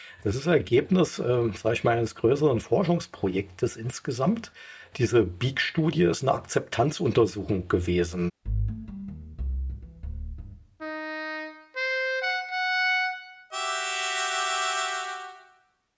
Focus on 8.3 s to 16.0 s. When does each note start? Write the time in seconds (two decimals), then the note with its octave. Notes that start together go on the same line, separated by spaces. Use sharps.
8.46 G#1
8.68 A3
8.88 G3
9.08 D#2
9.39 C2
9.70 G2
9.82 E3
10.03 D1
10.38 G2
10.82 D#4
11.77 C5
12.22 F#5
12.51 F#5
13.53 F#4 G4 E5